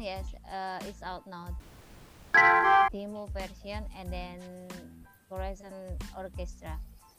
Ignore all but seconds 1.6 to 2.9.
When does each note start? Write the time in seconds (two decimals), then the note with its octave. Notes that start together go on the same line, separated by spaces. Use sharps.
2.34 F4 A4 G5 G#6 B6
2.63 G4 G5 C6